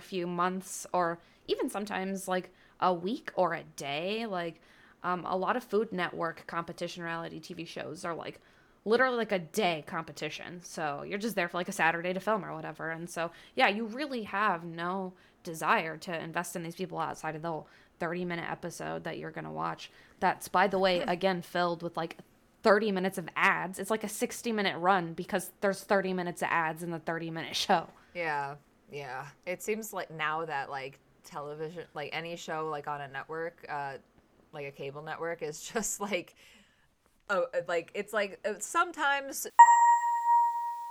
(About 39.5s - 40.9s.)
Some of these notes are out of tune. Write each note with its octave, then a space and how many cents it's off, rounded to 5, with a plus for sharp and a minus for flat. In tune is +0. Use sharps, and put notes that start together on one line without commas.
A#5 +20